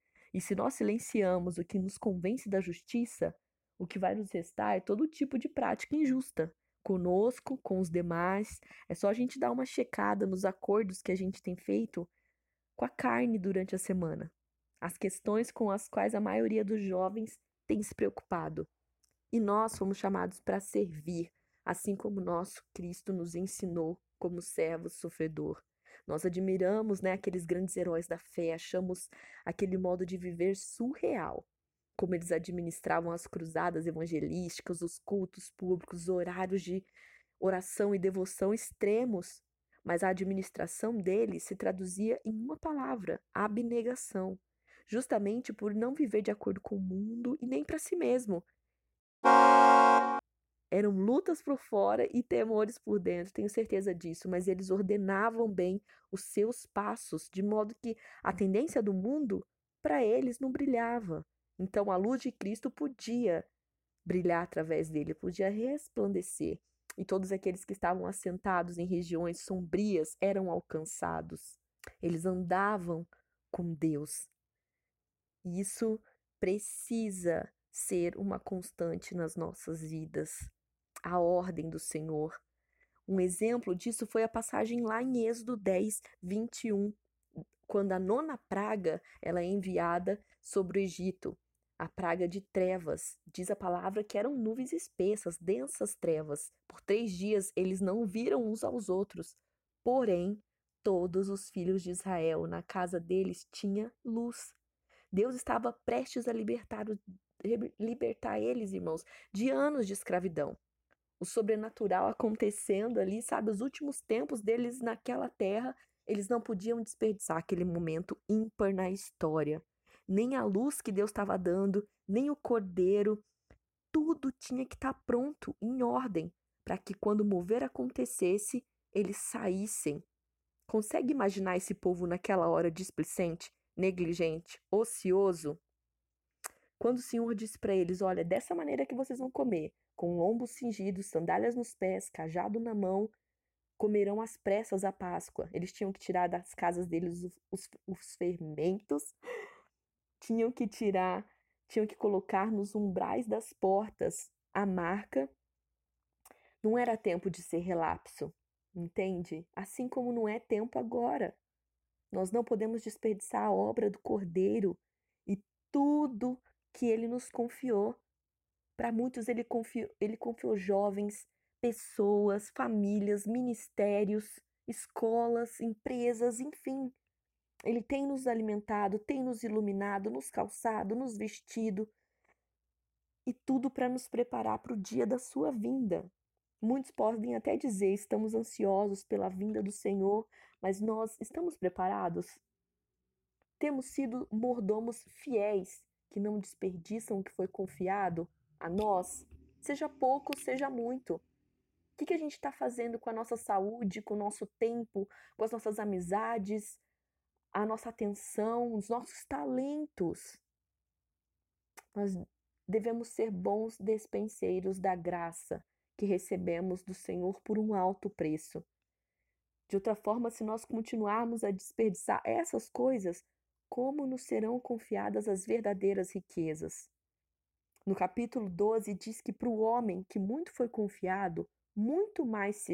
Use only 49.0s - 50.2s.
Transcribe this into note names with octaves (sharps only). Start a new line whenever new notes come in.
A#3 C#4 F#4 A#4 C5